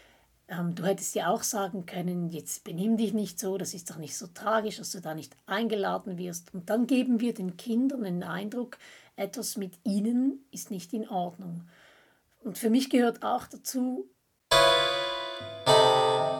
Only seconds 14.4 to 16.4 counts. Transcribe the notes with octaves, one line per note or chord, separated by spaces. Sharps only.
E4 F4 B4 C#5 D#6
C3 D#4 A4 B5